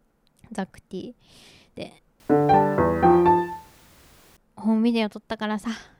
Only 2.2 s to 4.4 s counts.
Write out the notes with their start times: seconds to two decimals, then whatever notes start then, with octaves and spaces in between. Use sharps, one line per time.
2.30 D3
2.49 G5
2.53 G3 A5
2.78 E2
3.03 F3 G5
3.26 A5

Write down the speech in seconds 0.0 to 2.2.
ザクティで